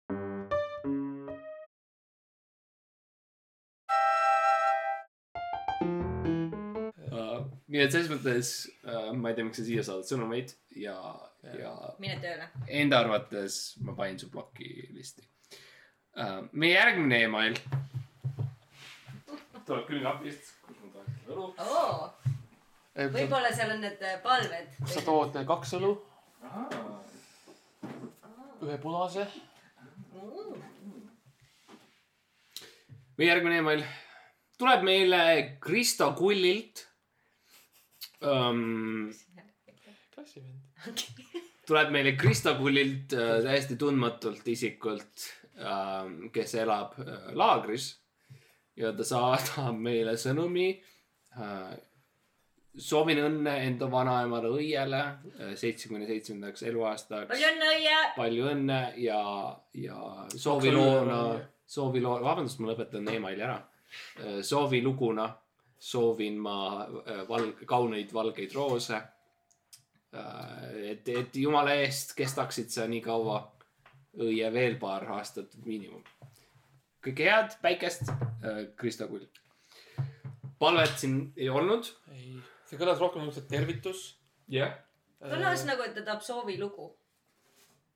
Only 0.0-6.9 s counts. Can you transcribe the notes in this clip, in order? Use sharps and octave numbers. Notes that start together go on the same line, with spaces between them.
G2
D5
C#3
D#5
D#5 E5 G5 E6
F5
G5
G5
F3
E1
E3
G#3
A3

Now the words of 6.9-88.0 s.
uh,. nii et selles mõttes uh, ma ei tea, miks sa siia saadad sõnumeid ja, ja mine tööle. enda arvates ma panin su ploki listi uh,. meie järgmine email tuleb küll napist, kus ma tahan õlu. oo, võib-olla seal on need äh, palved. sa tood kaks õlu, ühe punase. meie järgmine email tuleb meile Kristo Kullilt um,. klassivend. tuleb meile Kristo Kullilt äh, täiesti tundmatult isikult äh,, kes elab äh, laagris ja ta saadab meile sõnumi äh,. soovin õnne enda vanaemale õiele äh, seitsmekümne seitsmendaks eluaastaks. palju õnne, õie. palju õnne ja, ja sooviloona, sooviloo-, vabandust, ma lõpetan emaili ära. Sooviluguna soovin ma äh, val-, kauneid valgeid roose. et, et jumala eest kestaksid sa nii kaua, õie veel paar aastat miinimum. kõike head, päikest, Krista Kull. palvet siin ei olnud. ei, see kõlas rohkem nagu tervitus. jah. kõlas nagu, et ta tahab soovilugu